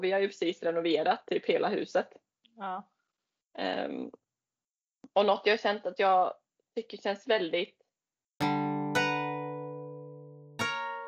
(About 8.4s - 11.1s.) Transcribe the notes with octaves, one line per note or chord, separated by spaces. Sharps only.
D3 G3
B4 F#5 A#5
A#4 C#5 A#5